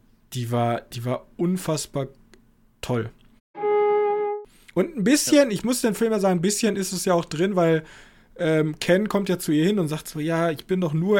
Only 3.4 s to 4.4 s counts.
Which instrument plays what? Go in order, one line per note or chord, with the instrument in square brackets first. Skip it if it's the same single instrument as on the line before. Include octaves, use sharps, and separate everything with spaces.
[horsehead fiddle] G#4